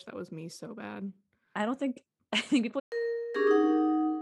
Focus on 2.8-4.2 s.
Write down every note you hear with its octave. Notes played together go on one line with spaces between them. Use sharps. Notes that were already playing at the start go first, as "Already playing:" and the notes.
A#4
C#4 D4 G4 G#4 A#4
D#4 F#5